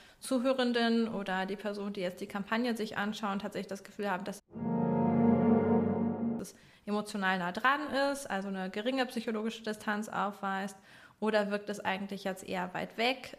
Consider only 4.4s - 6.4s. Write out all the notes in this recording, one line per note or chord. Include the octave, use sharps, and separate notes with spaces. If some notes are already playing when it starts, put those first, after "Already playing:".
G2 D3 F3 F#3 G#3 A#3